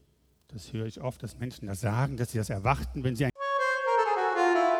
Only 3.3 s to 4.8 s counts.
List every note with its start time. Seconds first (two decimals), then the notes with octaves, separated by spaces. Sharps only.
3.38 C#5
3.58 C5
3.87 A#4
3.97 A4
4.06 G#4
4.16 F#4
4.35 F4
4.55 E4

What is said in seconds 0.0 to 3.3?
Das höre ich oft, dass Menschen das sagen, dass sie das erwarten, wenn sie in